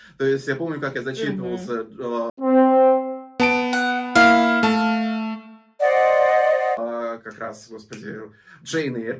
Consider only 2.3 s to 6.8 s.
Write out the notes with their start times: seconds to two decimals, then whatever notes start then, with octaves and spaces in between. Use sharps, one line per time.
2.40 C4
3.40 B3 A5 D7
3.73 F#5
4.15 A#3 E4 F5
4.63 A3 A5
5.80 C5 D5 D#5 F#5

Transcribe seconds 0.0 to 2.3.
То есть я помню, как я зачитывался